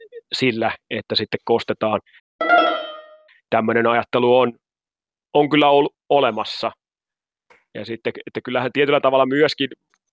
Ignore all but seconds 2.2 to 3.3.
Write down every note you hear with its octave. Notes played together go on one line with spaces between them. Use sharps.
E5
F5
E5
D#5